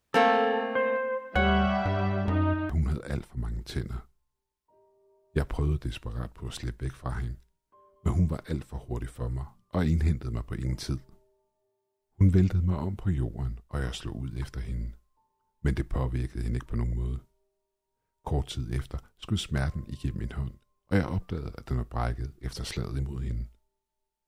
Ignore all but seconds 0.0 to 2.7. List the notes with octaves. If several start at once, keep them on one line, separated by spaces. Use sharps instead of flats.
A3 A#3 C4 A4
C5
D2 G3 C#5 E5 F#5
G2
F#2 D#4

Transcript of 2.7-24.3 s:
hun havde alt for mange tænder. Jeg prøvede desperat på at slippe væk fra hende, men hun var alt for hurtig for mig og indhentede mig på ingen tid. Hun væltede mig om på jorden, og jeg slog ud efter hende. Men det påvirkede hende ikke på nogen måde. Kort tid efter skød smerten igennem min hånd, og jeg opdagede, at den var brækket efter slaget imod hende.